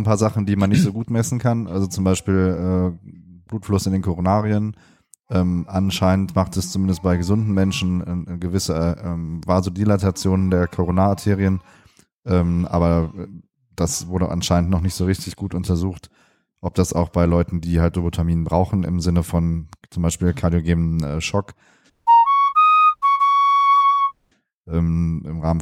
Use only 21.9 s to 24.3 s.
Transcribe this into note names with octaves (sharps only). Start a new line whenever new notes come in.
A#5
C#6
D#6
C#6
C#6